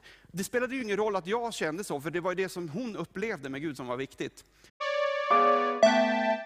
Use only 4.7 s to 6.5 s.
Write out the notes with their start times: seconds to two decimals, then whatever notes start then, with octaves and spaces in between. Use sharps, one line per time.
4.80 C#5 D5
5.31 B3 G#4 F5 D6
5.83 A3 B3 E5 G5 A5